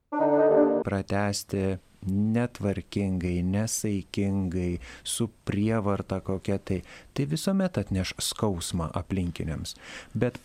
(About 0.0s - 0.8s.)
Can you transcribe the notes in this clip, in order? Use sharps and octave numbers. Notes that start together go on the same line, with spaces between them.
D4
D3 D#4
D4
D#4
D#2 D#4
D4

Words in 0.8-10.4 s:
pratesti, netvarkingai, nesaikingai, su prievarta kokia tai, tai visuomet atneš skausmą aplinkiniams. Bet